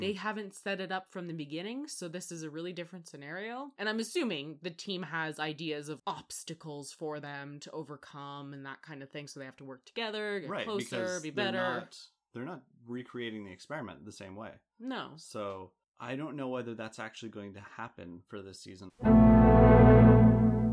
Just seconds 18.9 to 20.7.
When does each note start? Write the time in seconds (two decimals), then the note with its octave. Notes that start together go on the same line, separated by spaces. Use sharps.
19.04 A#1 C3 A3 B3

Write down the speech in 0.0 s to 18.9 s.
They haven't set it up from the beginning, so this is a really different scenario. And I'm assuming the team has ideas of obstacles for them to overcome and that kind of thing, so they have to work together, get right closer, be they're better. not they're not recreating the experiment the same way. No. So I don't know whether that's actually going to happen for this season.